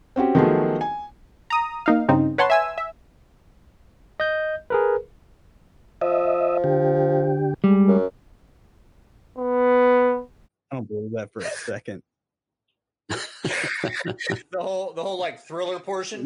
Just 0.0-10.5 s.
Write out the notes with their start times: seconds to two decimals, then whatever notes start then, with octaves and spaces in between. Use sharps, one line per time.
0.16 C4 C#4 F#4 G4
0.35 D#3 F3 F#3 A3 B3 G#4
0.81 G#5
1.50 A#5 D#6
1.86 A#3 D#4 F5
2.08 G2 C#3 C4 D#4
2.38 B4 C#5 F#5 A5 C6
2.50 E5 G#5 E6
2.78 E5
4.20 D#5 G6
4.70 G#4 A#4 B4
6.02 F3 D#5 E5
6.64 D3 G4
7.64 G3 G#3
7.88 F#2
9.38 B3